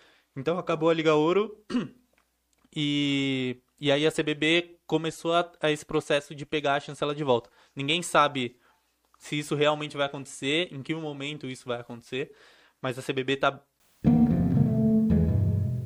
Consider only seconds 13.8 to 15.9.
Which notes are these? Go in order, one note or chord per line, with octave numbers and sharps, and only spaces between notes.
D2 E3 A#3 B3
G1 F2 C3
B2 D3 G#3 A#3
A3
E2 E3 G#3
G2 B2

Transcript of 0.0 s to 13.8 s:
Então acabou a Liga Ouro e, e aí a CBB começou a, a esse processo de pegar a chancela de volta. Ninguém sabe se isso realmente vai acontecer, em que momento isso vai acontecer, mas a CBB está